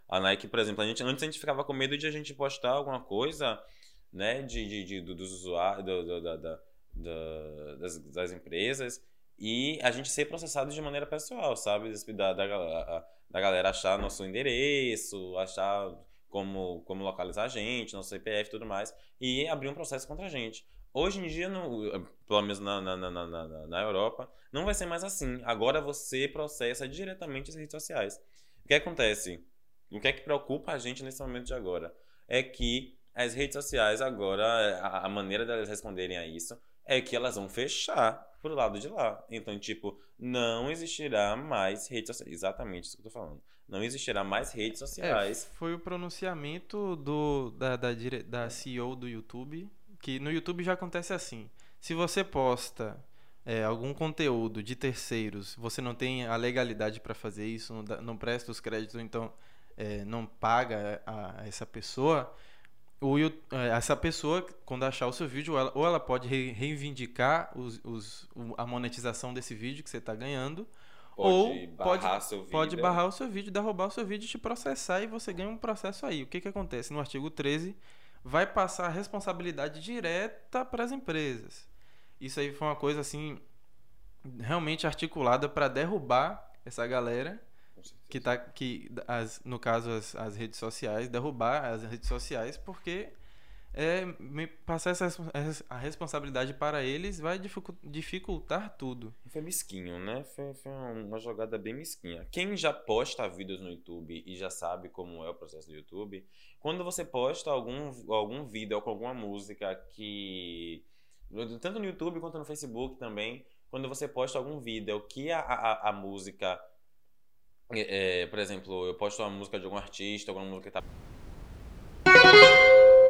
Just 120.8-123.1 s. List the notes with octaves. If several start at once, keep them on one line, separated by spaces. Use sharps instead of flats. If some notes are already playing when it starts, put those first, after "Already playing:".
F#4
B4
F#4
G#4
C5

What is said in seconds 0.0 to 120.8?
A Nike, por exemplo, a gente, antes a gente ficava com medo de a gente postar alguma coisa, né, de, de, de- do- dos usuários, do- do- da- da- da- das, das empresas e a gente ser processado de maneira pessoal, sabe? Da, da, da galera achar nosso endereço, achar como, como localizar a gente, nosso CPF e tudo mais e abrir um processo contra a gente. Hoje em dia, no, pelo menos na, na, na, na- na Europa, não vai ser mais assim. Agora você processa diretamente as redes sociais. O que acontece? O que é que preocupa a gente nesse momento de agora? É que as redes sociais agora, a, a maneira delas responderem a isso é que elas vão fechar pro lado de lá. Então, tipo, não existirá mais redes sociais. Exatamente isso que eu tô falando. Não existirá mais redes É, sociais. foi o pronunciamento do, da, da, dire- da CEO do YouTube, que no YouTube já acontece assim. Se você posta é, algum conteúdo de terceiros, você não tem a legalidade para fazer isso, não, dá- não presta os créditos, então é, não paga a, a essa pessoa, o é, essa pessoa, quando achar o seu vídeo, ela- ou ela pode re- reivindicar os, os- a monetização desse vídeo que você está ganhando, Pode ou barrar pode, pode barrar o seu vídeo, derrubar o seu vídeo, te processar e você ganha um processo aí. O que, que acontece? No artigo 13, vai passar a responsabilidade direta para as empresas. isso aí foi uma coisa assim realmente articulada para derrubar essa galera que tá que as, no caso as, as redes sociais, derrubar as redes sociais porque é, passar essa, a responsabilidade para eles vai dificultar tudo. Foi mesquinho, né? Foi, foi, uma jogada bem mesquinha. Quem já posta vídeos no YouTube e já sabe como é o processo do YouTube, quando você posta algum, algum vídeo com alguma música que. Tanto no YouTube quanto no Facebook também, quando você posta algum vídeo que a, a, a música. É, é, por exemplo, eu posto uma música de algum artista, alguma música que tá